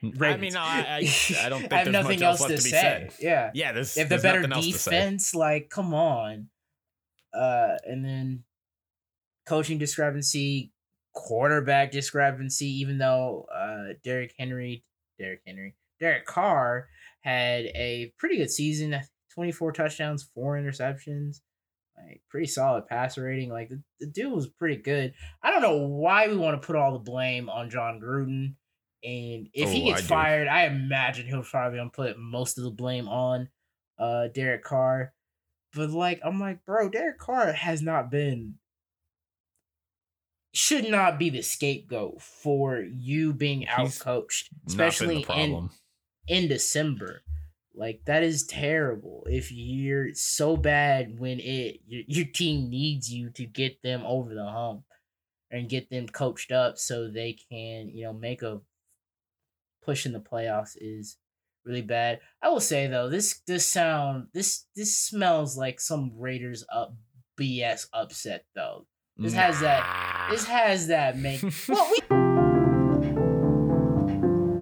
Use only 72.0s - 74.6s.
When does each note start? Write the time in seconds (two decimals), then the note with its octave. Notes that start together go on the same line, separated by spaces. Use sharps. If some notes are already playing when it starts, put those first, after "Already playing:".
72.10 C3 G4
72.15 F3
72.37 D2 F4
72.55 E4
72.64 C3 F3
72.72 C4
72.90 D2 D4
73.16 C3 E3 A4
73.43 D2
73.69 C3 E3
73.96 G2
74.23 F3